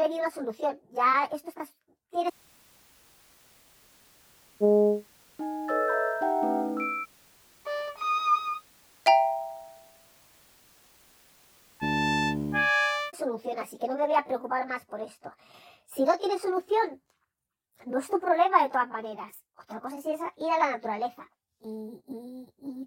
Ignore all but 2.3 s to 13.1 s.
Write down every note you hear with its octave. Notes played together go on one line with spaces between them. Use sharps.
G#3
D#4 G#5
A4 B4 C#5 D#5 E6 A6
E5 A#5 B5 G6
D#4 G4 E5 F#5 G5 A#5
A3 C#4 D#4 E4 B4
E6 D7
D5
D#6
E5 G5 A#5
D2 A5
D5 G#5